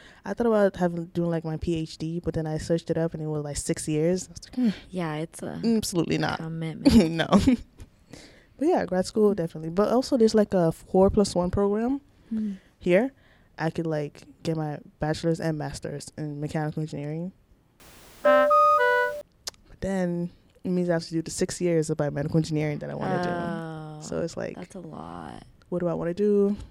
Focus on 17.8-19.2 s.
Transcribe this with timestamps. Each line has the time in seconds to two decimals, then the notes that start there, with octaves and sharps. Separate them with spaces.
18.25 C4 D5
18.50 D#6
18.79 B4